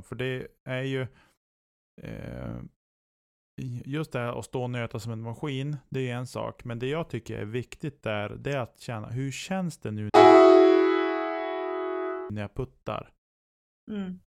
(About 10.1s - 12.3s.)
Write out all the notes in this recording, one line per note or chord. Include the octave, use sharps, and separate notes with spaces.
E4 F#4 G#4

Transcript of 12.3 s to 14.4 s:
när jag puttar? Mm.